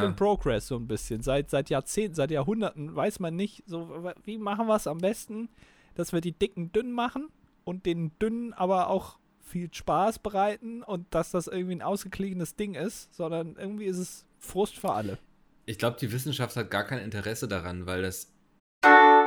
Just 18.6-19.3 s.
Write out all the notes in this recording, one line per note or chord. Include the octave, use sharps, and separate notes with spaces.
D4 F#4 A4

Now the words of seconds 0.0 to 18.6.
in Progress so ein bisschen. Seit, seit Jahrzehnten, seit Jahrhunderten weiß man nicht, so wie machen wir es am besten, dass wir die Dicken dünn machen und den Dünnen aber auch viel Spaß bereiten und dass das irgendwie ein ausgekliegenes Ding ist, sondern irgendwie ist es Frust für alle. Ich glaube, die Wissenschaft hat gar kein Interesse daran, weil das,